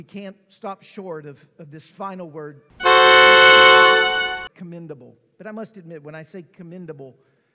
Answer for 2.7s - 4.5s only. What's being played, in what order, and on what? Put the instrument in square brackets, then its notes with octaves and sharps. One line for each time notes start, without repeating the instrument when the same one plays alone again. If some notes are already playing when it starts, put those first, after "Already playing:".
[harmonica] F#4 A4 C5 [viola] F#5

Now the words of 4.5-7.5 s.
commendable. But I must admit, when I say commendable,